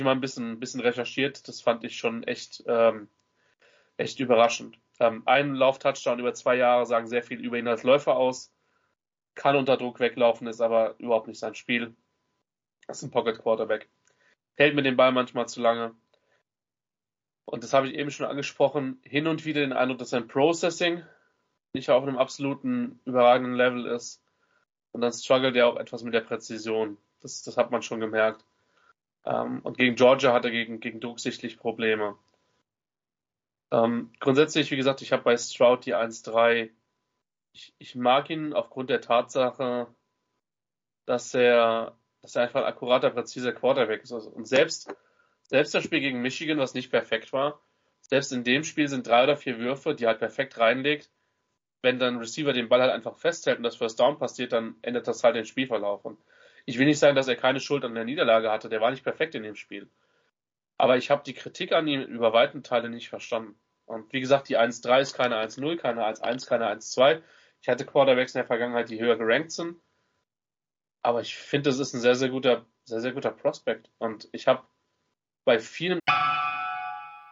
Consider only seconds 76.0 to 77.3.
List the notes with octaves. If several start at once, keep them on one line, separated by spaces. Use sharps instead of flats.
F#5 G#5 D6 E6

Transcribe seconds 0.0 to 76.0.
mal ein bisschen, ein bisschen recherchiert. Das fand ich schon echt, ähm, echt überraschend. Ähm, ein Lauf-Touchdown über zwei Jahre sagen sehr viel über ihn als Läufer aus. Kann unter Druck weglaufen, ist aber überhaupt nicht sein Spiel. Das ist ein Pocket Quarterback. Hält mit dem Ball manchmal zu lange. Und das habe ich eben schon angesprochen. Hin und wieder den Eindruck, dass sein Processing nicht auf einem absoluten überragenden Level ist. Und dann struggelt er auch etwas mit der Präzision. Das, das hat man schon gemerkt. Ähm, und gegen Georgia hat er gegen, gegen Druck sichtlich Probleme. Ähm, grundsätzlich, wie gesagt, ich habe bei Stroud die 1-3. Ich, ich mag ihn aufgrund der Tatsache, dass er, dass er einfach ein akkurater, präziser Quarterback ist. Also, und selbst, selbst das Spiel gegen Michigan, was nicht perfekt war, selbst in dem Spiel sind drei oder vier Würfe, die er halt perfekt reinlegt. Wenn dann Receiver den Ball halt einfach festhält und das First Down passiert, dann ändert das halt den Spielverlauf. Und ich will nicht sagen, dass er keine Schuld an der Niederlage hatte. Der war nicht perfekt in dem Spiel. Aber ich habe die Kritik an ihm über weiten Teile nicht verstanden. Und wie gesagt, die 1-3 ist keine 1-0, keine 1-1, keine 1-2. Ich hatte Quarterbacks in der Vergangenheit, die höher gerankt sind. Aber ich finde, das ist ein sehr, sehr guter, sehr, sehr guter Prospect. Und ich habe bei vielem,